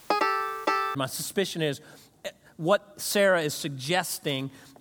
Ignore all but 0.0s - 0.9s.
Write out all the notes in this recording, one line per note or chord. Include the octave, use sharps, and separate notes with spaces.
G#4
G4 A4
G4 A4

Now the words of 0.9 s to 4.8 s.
My suspicion is what Sarah is suggesting,